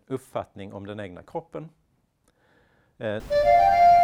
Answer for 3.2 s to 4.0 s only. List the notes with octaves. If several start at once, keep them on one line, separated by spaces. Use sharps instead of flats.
D5
F5
G5
F5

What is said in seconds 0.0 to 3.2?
uppfattning om den egna kroppen. Eh,